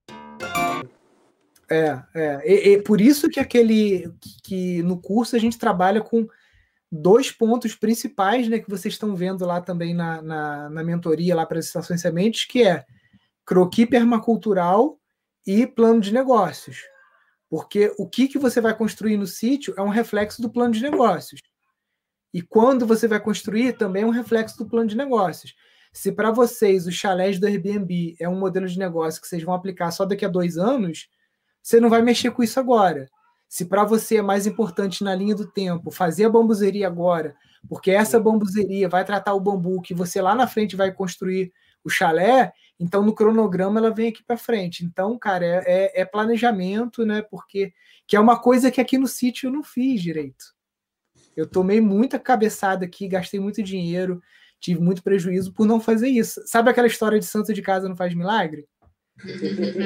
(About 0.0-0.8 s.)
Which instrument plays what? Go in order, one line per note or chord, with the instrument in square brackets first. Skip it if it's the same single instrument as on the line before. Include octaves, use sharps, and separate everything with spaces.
[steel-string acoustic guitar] D2
[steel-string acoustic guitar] F#2 [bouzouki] C5 F5
[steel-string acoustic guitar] F3 C4 D4 [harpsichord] D6
[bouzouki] D#3 F#4